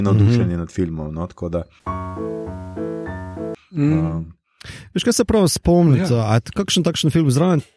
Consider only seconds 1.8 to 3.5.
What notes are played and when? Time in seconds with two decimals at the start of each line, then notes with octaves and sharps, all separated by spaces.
1.86 F#2 C#6
2.16 E3 A3
2.46 F#2
2.76 E3 A3
3.06 F#2 A6
3.36 E3 A3